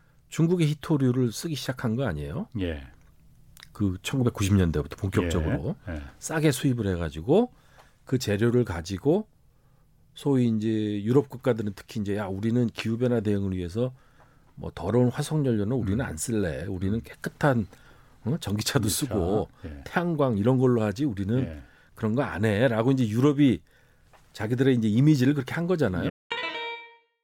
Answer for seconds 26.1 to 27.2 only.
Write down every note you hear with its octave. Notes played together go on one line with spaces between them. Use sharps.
A#4
B4
E4
D#4
A#4